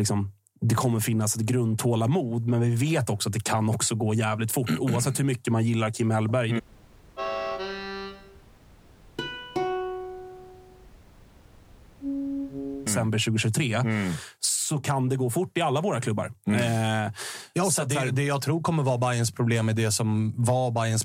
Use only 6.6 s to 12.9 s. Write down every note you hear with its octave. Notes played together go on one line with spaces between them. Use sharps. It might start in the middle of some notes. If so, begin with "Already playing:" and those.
G4 C#5 E5
G3
B4
F#4
C#4
C#3